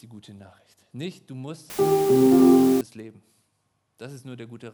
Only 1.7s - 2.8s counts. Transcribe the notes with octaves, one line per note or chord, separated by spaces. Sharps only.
D#3 G4
C3 G4
F4
F2 G4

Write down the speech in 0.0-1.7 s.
die gute Nachricht. Nicht, du musst